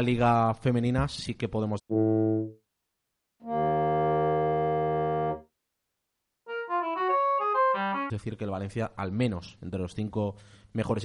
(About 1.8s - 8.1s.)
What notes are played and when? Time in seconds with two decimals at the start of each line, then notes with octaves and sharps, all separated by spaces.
1.90 A2
3.42 D#2 A#3
6.48 A#4
6.69 F4
6.81 E4
6.96 F#4
7.09 C#5
7.40 G#4
7.54 C5
7.74 G3
7.93 C#4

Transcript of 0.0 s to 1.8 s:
liga femenina, sí que podemos